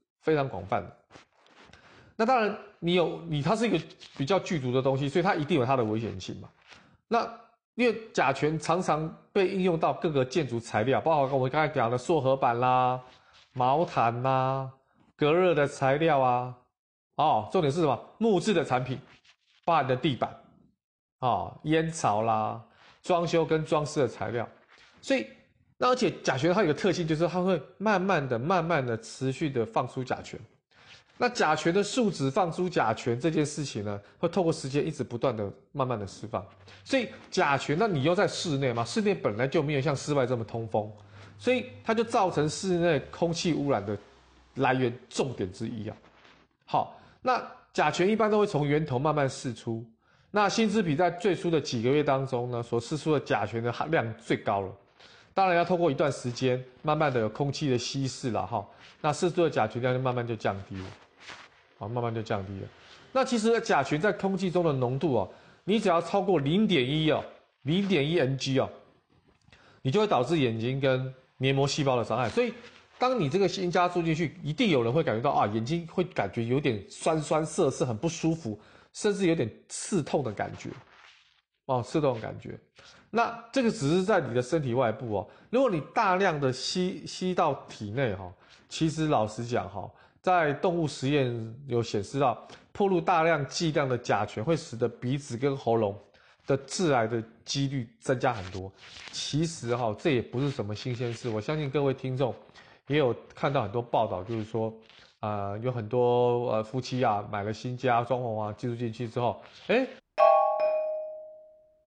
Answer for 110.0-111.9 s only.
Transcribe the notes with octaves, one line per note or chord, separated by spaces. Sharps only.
D#5 E5 G5 G#5 C#6
D#5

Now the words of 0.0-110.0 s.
非常广泛的。那当然，你有你它是一个比较剧毒的东西，所以它一定有它的危险性嘛。那因为甲醛常常被应用到各个建筑材料，包括我们刚才讲的塑合板啦、毛毯啦、隔热的材料啊，哦，重点是什么？木质的产品，包含的地板，哦，烟草啦。装修跟装饰的材料，所以那而且甲醛它有个特性，就是它会慢慢的、慢慢的、持续的放出甲醛。那甲醛的树脂放出甲醛这件事情呢，会透过时间一直不断的、慢慢的释放。所以甲醛，那你又在室内嘛？室内本来就没有像室外这么通风，所以它就造成室内空气污染的来源重点之一啊。好，那甲醛一般都会从源头慢慢释出。那新织品在最初的几个月当中呢，所释出的甲醛的含量最高了。当然要透过一段时间，慢慢的有空气的稀释了哈，那释出的甲醛量就慢慢就降低了，啊，慢慢就降低了。那其实甲醛在空气中的浓度哦，你只要超过零点一哦，零点一 ng 哦，你就会导致眼睛跟黏膜细胞的伤害。所以，当你这个新加住进去，一定有人会感觉到啊，眼睛会感觉有点酸酸涩涩，很不舒服。甚至有点刺痛的感觉，哦，刺痛的感觉。那这个只是在你的身体外部哦。如果你大量的吸吸到体内哈，其实老实讲哈，在动物实验有显示到，暴露大量剂量的甲醛会使得鼻子跟喉咙的致癌的几率增加很多。其实哈，这也不是什么新鲜事。我相信各位听众也有看到很多报道，就是说。啊、呃，有很多呃夫妻啊，买了新家装潢啊，寄住进去之后，哎，